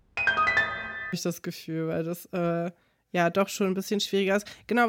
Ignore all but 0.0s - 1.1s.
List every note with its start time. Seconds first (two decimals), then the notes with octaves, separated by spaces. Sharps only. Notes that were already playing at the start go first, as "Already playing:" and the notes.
0.17 D#7
0.27 G6
0.37 D#6
0.47 B6
0.57 A6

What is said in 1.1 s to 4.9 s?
ich das Gefühl, weil das, äh, ja doch schon ein bisschen schwieriger ist. Genau,